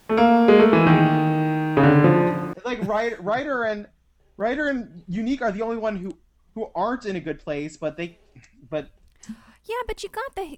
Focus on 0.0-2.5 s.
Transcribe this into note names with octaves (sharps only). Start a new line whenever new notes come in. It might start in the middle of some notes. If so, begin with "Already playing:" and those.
A3
A#3
G#3
A3
E3
D#3
C#3
D3
F3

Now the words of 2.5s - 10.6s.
like Ryder, Ryder and Ryder and Unique are the only one who who aren't in a good place, but they, but Yeah, but you got the.